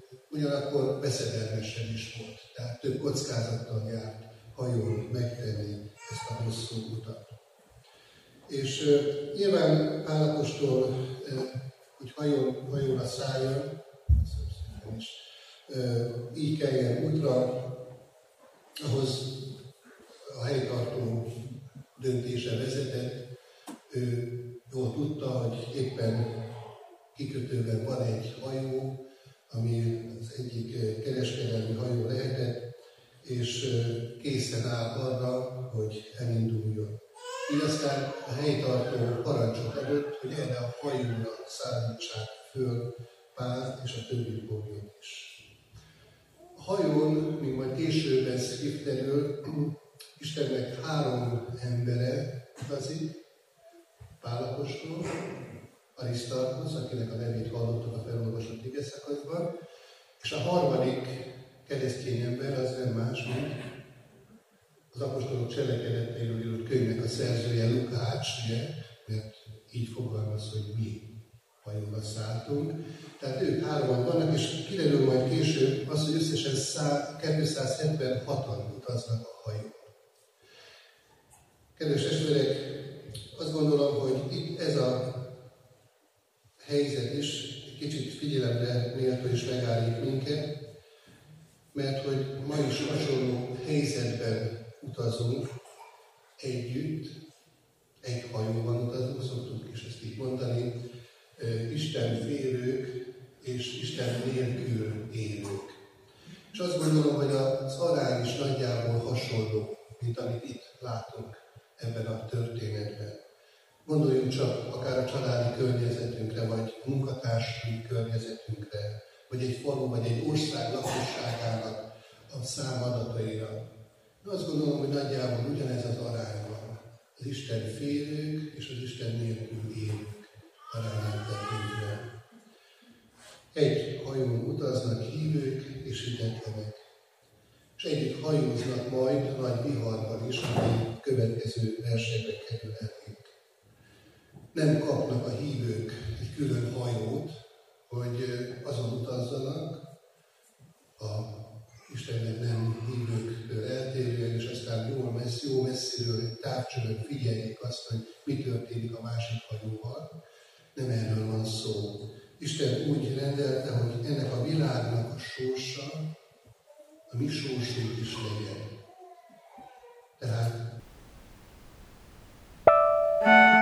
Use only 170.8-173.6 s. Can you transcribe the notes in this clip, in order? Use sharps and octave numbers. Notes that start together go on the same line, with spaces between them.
D5 E5
A3 F#5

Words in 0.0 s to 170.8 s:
ugyanakkor veszedelmesen is volt. Tehát több kockázattal járt hajón megtenni ezt a hosszú utat. És nyilván Pálapostól, hogy hajón, hajóra szálljon, is, uh, így kelljen útra, ahhoz a helytartó döntése vezetett, ő jól tudta, hogy éppen kikötőben van egy hajó, ami az egyik kereskedelmi hajó lehetett, és készen áll arra, hogy elinduljon. Így aztán a helytartó parancsot adott, hogy erre a hajóra szállítsák föl Pált és a többi foglyot is. A hajón, még majd később ez kiderül, Istennek három embere utazik, Pálapostól, Arisztarkusz, akinek a nevét hallottuk a felolvasott igeszakaszban, és a harmadik keresztény ember az nem más, mint az apostolok cselekedeteiről írott könyvnek a szerzője Lukács, ugye, mert így fogalmaz, hogy mi hajóba szálltunk. Tehát ők hárman vannak, és kiderül majd később az, hogy összesen 276-an utaznak a hajón. Kedves testvérek, azt gondolom, hogy itt ez a helyzet is egy kicsit figyelemre méltó is megállít minket, mert hogy ma is hasonló helyzetben utazunk együtt, egy hajóban utazunk, szoktuk is ezt így mondani, Isten félők és Isten nélkül élők. És azt gondolom, hogy az arány is nagyjából hasonló, mint amit itt látunk ebben a történetben. Gondoljunk csak akár a családi környezetünkre, vagy munkatársi környezetünkre, vagy egy falu, vagy egy ország lakosságának a számadataira. De azt gondolom, hogy nagyjából ugyanez az arány van. Az Isten félők és az Isten nélkül élők arányát tekintve. Egy hajón utaznak hívők és hitetlenek. És együtt hajóznak majd nagy viharban is, ami következő versekbe kerül elénk nem kapnak a hívők egy külön hajót, hogy azon utazzanak, a Istennek nem hívőktől eltérően, és aztán jól messzi, jó messziről egy távcsövön figyeljék azt, hogy mi történik a másik hajóval. Nem erről van szó, Isten úgy rendelte, hogy ennek a világnak a sorsa a mi sorsunk is legyen. Tehát